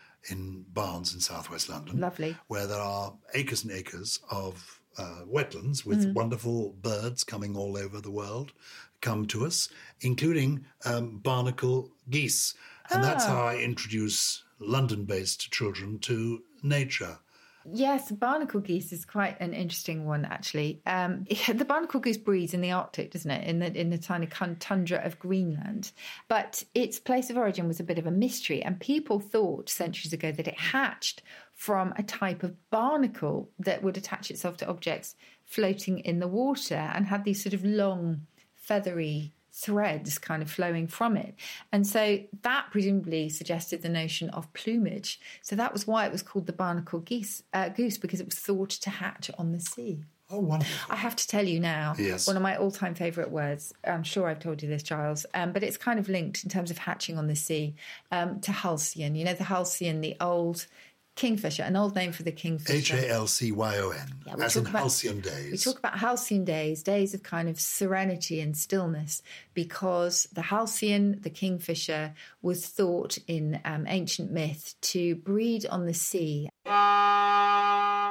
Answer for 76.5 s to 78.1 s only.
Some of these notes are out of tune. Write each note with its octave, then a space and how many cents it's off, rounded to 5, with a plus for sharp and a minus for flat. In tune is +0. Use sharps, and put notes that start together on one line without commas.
G#3 -35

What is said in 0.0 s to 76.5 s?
in Barnes in southwest London. Lovely. Where there are acres and acres of uh, wetlands with Mm-hmm. wonderful birds coming all over the world come to us, including um, barnacle geese. And that's Ah. how I introduce London based children to nature. Yes, barnacle goose is quite an interesting one, actually. Um, the barnacle goose breeds in the Arctic, doesn't it? In the in the tiny tundra of Greenland, but its place of origin was a bit of a mystery, and people thought centuries ago that it hatched from a type of barnacle that would attach itself to objects floating in the water and had these sort of long, feathery threads kind of flowing from it. And so that presumably suggested the notion of plumage. So that was why it was called the barnacle geese, uh, goose, because it was thought to hatch on the sea. Oh, wonderful. I have to tell you now, Yes. one of my all time favourite words. I'm sure I've told you this, Giles, um, but it's kind of linked in terms of hatching on the sea um, to halcyon. You know, the halcyon, the old kingfisher, an old name for the kingfisher. H A L C Y O N, Yeah, as in about- halcyon days. We talk about halcyon days, days of kind of serenity and stillness, because the halcyon, the kingfisher, was thought in um, ancient myth to breed on the sea.